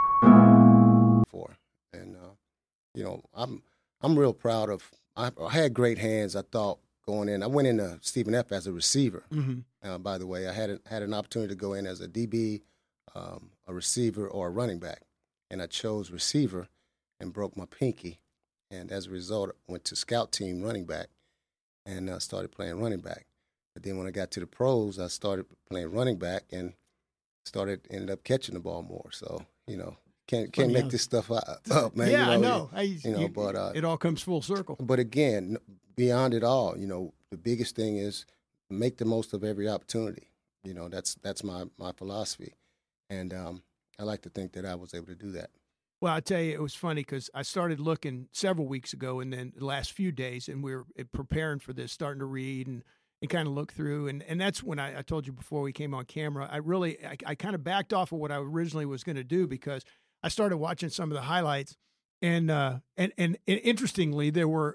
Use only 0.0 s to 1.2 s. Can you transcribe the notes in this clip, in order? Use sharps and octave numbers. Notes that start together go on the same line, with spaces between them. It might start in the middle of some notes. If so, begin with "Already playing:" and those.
Already playing: C#6
A#2 G#3 B3 E4